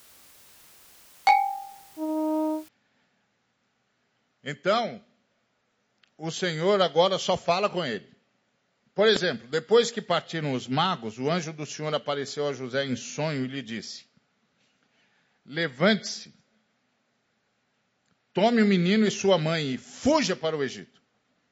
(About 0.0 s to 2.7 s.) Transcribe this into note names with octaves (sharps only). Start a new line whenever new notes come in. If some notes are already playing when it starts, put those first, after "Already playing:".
G5 G#5
D#4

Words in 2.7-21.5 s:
Então, o Senhor agora só fala com ele. Por exemplo, depois que partiram os magos, o anjo do Senhor apareceu a José em sonho e lhe disse: Levante-se, tome o menino e sua mãe e fuja para o Egito.